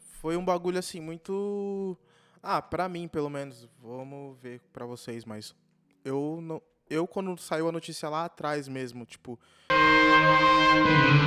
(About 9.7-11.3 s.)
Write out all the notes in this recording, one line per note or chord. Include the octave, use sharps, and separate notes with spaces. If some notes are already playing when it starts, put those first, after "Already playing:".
Already playing: D#3 C5
C5
D#3 B4
D3
C#3
D3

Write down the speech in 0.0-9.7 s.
foi um bagulho assim muito. Ah, pra mim, pelo menos. Vamos ver pra vocês, mas. Eu não. Eu, quando saiu a notícia lá atrás mesmo, tipo,